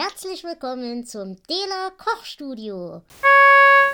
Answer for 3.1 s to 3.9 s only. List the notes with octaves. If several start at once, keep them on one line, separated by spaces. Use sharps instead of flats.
C#5